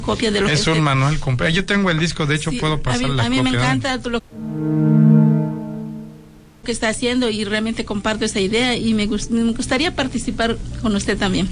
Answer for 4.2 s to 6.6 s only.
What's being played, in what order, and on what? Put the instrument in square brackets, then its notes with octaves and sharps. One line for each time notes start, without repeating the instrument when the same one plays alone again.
[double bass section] D#3 A3